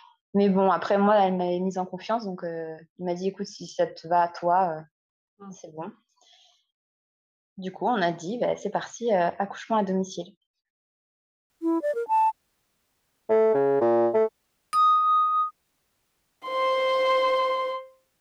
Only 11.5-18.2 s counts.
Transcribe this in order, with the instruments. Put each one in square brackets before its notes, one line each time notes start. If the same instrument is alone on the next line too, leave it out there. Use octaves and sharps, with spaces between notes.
[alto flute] E4
D5
A#4
A5
[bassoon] A3
C#3
A#2
A3
[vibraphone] D#6
[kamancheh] C5 C6